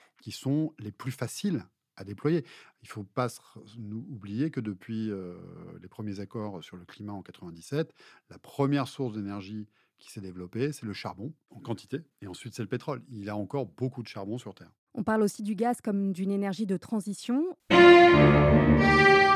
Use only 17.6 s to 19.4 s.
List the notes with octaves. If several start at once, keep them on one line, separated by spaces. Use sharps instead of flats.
F4
D2
D#2
G4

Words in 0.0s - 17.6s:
qui sont les plus faciles à déployer. Il ne faut pas nous oublier que depuis les premiers accords sur le climat en 97, la première source d'énergie qui s'est développé, c'est le charbon en quantité, et ensuite c'est le pétrole. Il y a encore beaucoup de charbon sur Terre. On parle aussi du gaz comme d'une énergie de transition,